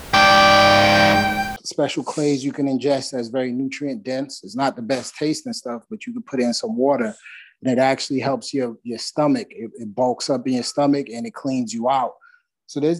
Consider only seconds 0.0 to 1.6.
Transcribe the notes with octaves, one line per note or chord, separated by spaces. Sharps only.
G#2 D5 G5